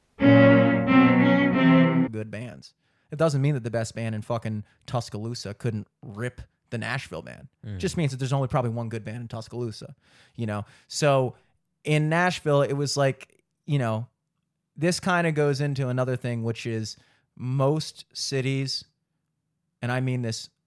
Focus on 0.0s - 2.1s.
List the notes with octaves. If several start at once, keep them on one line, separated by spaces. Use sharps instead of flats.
A#2 F#3 C#4
B2 F#3 C4
C#4
C3 E3 C4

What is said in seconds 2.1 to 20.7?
good bands. It doesn't mean that the best band in fucking Tuscaloosa couldn't rip the Nashville band. It just means that there's only probably one good band in Tuscaloosa, you know? So in Nashville, it was like, you know, this kind of goes into another thing, which is most cities, and I mean this